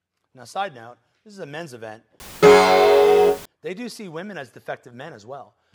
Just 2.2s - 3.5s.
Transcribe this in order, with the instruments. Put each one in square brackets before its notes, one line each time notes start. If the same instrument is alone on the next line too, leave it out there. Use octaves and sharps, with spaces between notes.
[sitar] F#2 F#3 G#4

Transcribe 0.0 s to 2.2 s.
Now, side note, this is a men's event.